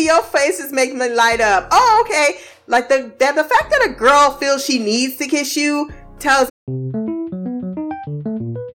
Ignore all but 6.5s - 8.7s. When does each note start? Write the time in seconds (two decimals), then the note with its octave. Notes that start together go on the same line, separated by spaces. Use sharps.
6.68 C3
6.94 A3
7.08 E4
7.32 F#3
7.46 B3
7.62 F#3
7.77 D#4
7.91 G5
8.07 D3
8.26 A3
8.40 A#2
8.56 B4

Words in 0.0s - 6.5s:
Your face is making me light up. Oh, okay. Like the that the fact that a girl feels she needs to kiss you tells